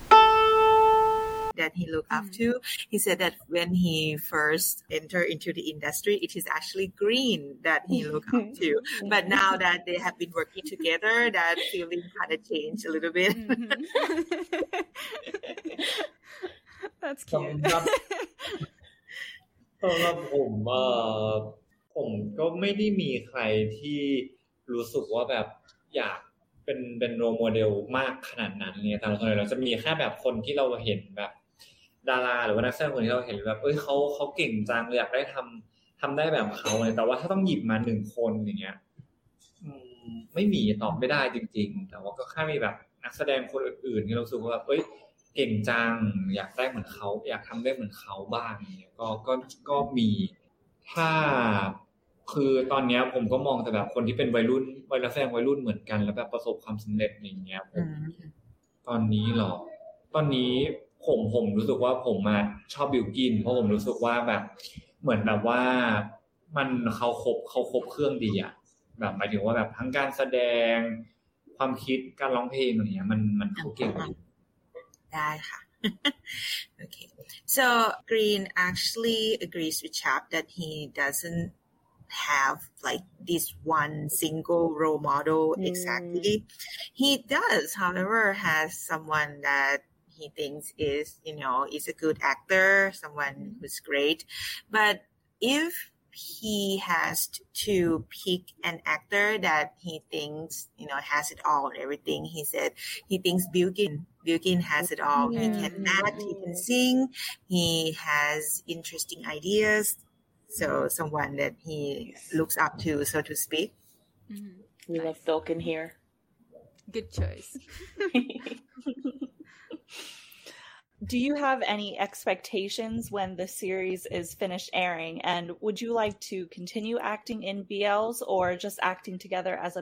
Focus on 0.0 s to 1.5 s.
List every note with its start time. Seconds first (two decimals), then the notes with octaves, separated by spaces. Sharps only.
0.11 A4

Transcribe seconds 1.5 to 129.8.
that he look up mm. to. He said that when he first entered into the industry, it is actually Green that he look up to, but now that they have been working together, that feeling kind of changed a little bit. Mm-hmm. That's สำหรับ สำหรับผมเอ่อผมก็ไม่ได้มีใครที่รู้สึกว่าแบบอยากเป็นเป็นโรโมเดลมากขนาดนั้นเนี่ยแต่ส่วนใหญ่เราจะมีแค่แบบคนที่เราเห็นแบบดาราหรือว่านักแสดงคนที่เราเห็นแบบเอ้ยเขาเขาเก่งจังเลยอยากได้ทำทำได้แบบเขาเลยแต่ว่าถ้าต้องหยิบมาหนึ่งคนอย่างเงี้ยอืมไม่มีตอบไม่ได้จริง ๆ แต่ว่าก็แค่มีแบบนักแสดงคนอื่นๆที่เราสึกว่าแบบเอ้ยเก่งจังอยากได้เหมือนเขา อยากทำได้เหมือนเขาบ้างเงี้ยก็ก็ก็มีถ้าคือตอนเนี้ยผมก็มองแต่แบบคนที่เป็นวัยรุ่นวัยนักแสดงวัยรุ่นเหมือนกัน แล้วแบบประสบความสำเร็จอย่างเงี้ยผมตอนนี้หรอตอนนี้ผมผมรู้สึกว่าผมมาชอบบิวกิน เพราะผมรู้สึกว่าแบบเหมือนแบบว่ามันเขาครบเขาครบเครื่องดีอะแบบหมายถึงว่าแบบทั้งการแสดงความคิดการร้องเพลงอะไรเงี้ย มันมันเขาเก่งดีได้ค่ะ okay. So Green actually agrees with Chap that he doesn't have like this one single role model exactly. He does, however, has someone that he thinks is, you know, is a good actor, someone who's great. But if he has to pick an actor that he thinks, you know, has it all, everything. He said he thinks Billkin, Billkin has it all. He can act, he can sing, he has interesting ideas. So someone that he looks up to, so to speak. Mm-hmm. We love Billkin here. Good choice. Do you have any expectations when the series is finished airing? And would you like to continue acting in BLs or just acting together as a